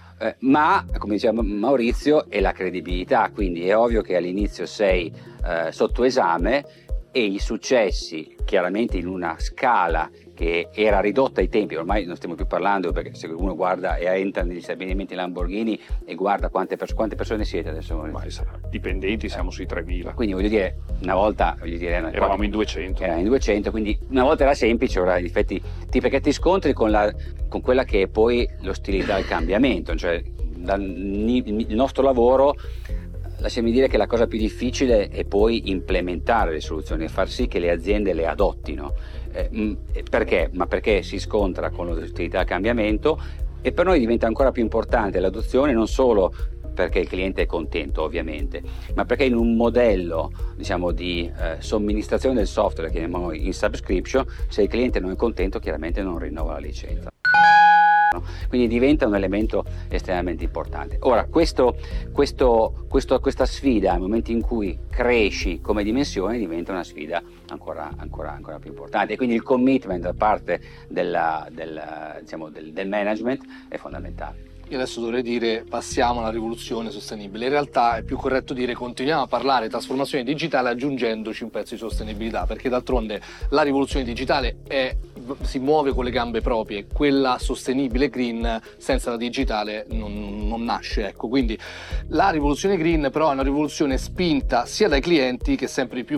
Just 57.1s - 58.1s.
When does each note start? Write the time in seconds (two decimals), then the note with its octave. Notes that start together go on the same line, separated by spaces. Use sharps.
57.25 F#6
57.34 G#5
57.44 G#6